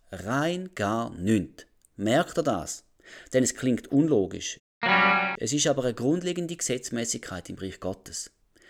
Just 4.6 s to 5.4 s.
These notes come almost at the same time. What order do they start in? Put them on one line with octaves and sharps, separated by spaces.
A#3 F#3 G3 C#4